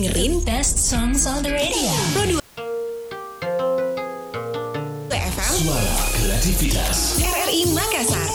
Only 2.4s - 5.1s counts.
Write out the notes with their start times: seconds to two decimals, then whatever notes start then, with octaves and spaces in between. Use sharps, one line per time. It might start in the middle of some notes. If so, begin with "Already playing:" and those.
2.57 A#3
3.11 G4
3.42 F3
3.59 C4
3.78 B4
3.97 G#4
4.34 A#2
4.54 D4
4.74 D3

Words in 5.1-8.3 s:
FM Suara kreativitas. RRI Makassar.